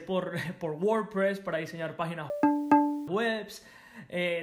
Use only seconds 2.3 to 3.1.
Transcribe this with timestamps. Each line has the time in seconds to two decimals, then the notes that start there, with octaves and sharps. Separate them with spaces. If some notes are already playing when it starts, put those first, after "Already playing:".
Already playing: D5
2.43 D4
2.71 D4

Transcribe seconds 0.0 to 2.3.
por, por WordPress para diseñar páginas